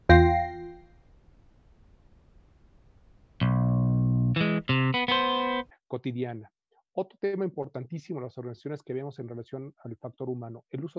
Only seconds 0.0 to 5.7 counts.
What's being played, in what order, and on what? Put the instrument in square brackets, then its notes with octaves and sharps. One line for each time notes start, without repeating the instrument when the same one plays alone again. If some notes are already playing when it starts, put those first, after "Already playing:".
[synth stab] E2 F4 G5 A#6 C7
[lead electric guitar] B1
E3 G#3
C3
B3
B3 C5